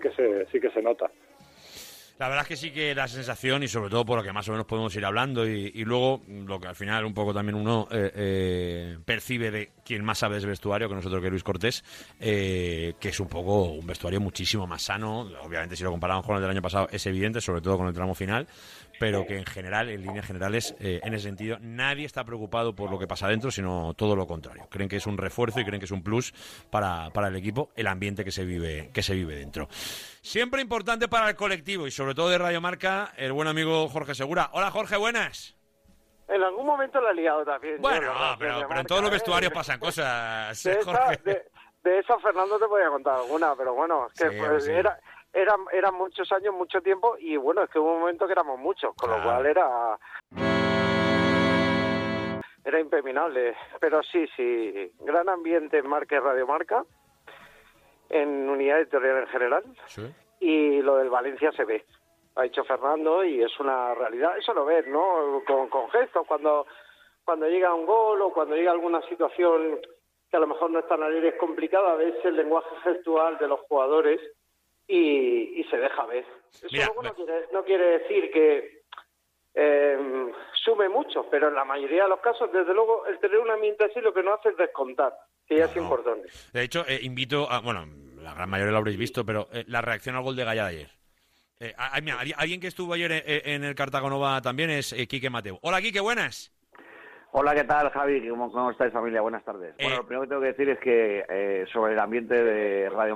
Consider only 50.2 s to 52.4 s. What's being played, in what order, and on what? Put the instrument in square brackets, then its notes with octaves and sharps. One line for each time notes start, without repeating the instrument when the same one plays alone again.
[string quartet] F2 A2 C3 E4 C#5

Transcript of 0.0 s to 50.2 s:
que se sí que se nota La verdad es que sí que la sensación, y sobre todo por lo que más o menos podemos ir hablando, y, luego lo que al final un poco también uno eh, eh, percibe de quien más sabe de ese vestuario que nosotros, que Luis Cortés, eh, que es un poco un vestuario muchísimo más sano. Obviamente, si lo comparamos con el del año pasado, es evidente, sobre todo con el tramo final, pero que en general, en líneas generales, eh, en ese sentido, nadie está preocupado por lo que pasa dentro, sino todo lo contrario. Creen que es un refuerzo y creen que es un plus para, para el equipo el ambiente que se vive, que se vive dentro. Siempre importante para el colectivo y sobre todo de Radio Marca, el buen amigo Jorge Segura. Hola Jorge, buenas. En algún momento la he liado también. Bueno, yo, pero, pero en todos los marca, vestuarios ¿eh? pasan cosas, De esa, Jorge. de, de esa, Fernando, te podía contar alguna, pero bueno, es que Sí, pues, sí. era, eran, eran muchos años, mucho tiempo, y bueno, es que hubo un momento que éramos muchos, con lo cual era,